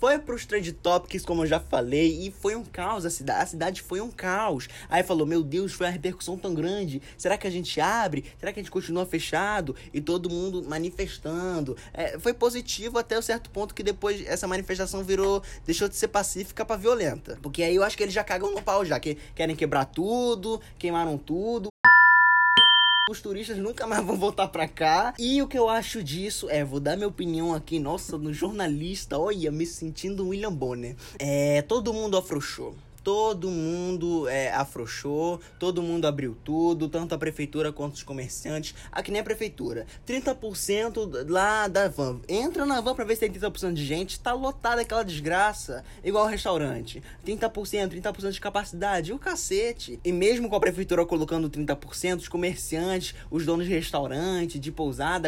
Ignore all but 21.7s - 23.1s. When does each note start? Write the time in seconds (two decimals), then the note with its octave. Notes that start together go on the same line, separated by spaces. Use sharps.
21.84 B5 F6 A6
22.57 G7